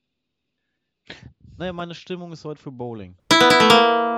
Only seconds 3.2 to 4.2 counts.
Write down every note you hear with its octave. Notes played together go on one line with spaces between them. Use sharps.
E4
B3
E4
A3
A#3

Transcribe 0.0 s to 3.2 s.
Naja, meine Stimmung ist heute für Bowling.